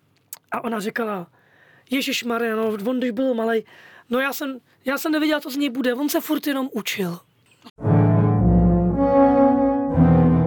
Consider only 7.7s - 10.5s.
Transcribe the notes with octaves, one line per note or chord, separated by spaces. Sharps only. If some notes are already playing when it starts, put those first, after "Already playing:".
A2 D3 E3 G3 G#3
B1 G2 F3
B3 C#4
E2 B2 D#3 E3 B3 C4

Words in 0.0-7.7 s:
a ona říkala, Ježíš Mariano, on když byl malý, no já jsem, já jsem nevěděl, co z něj bude, on se furt jenom učil.